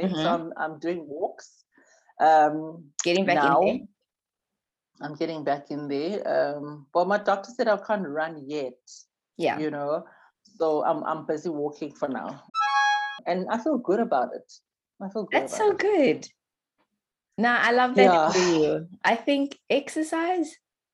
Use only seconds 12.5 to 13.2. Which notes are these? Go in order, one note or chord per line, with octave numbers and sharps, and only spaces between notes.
E6
G#5
C#6
G#5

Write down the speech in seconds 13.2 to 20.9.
And I feel good about it. I feel good. That's so it. good. Now I love that yeah. for you. I think exercise,